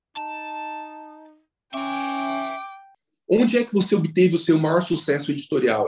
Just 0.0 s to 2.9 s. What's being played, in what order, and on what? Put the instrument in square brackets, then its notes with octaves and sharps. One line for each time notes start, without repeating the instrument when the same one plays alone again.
[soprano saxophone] D#4 [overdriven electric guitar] A5
[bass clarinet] C#4 [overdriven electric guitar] E5 G#5 [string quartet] G5 [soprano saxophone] D6